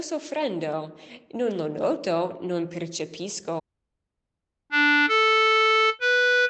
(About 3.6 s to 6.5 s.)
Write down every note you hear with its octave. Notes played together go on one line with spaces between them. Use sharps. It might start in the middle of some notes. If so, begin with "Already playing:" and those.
D4
A4
B4